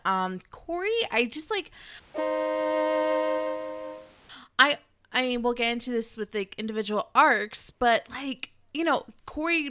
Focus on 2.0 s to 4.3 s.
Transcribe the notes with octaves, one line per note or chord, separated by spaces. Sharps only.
D#4 C5